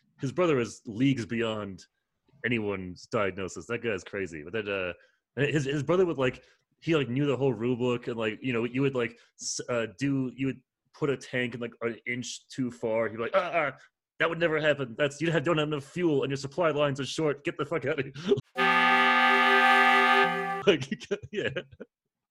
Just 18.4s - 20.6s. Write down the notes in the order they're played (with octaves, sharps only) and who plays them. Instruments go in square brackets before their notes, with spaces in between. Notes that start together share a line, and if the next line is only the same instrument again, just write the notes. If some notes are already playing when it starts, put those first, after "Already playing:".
[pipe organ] F3 B3 [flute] G4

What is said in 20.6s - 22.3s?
like yeah. And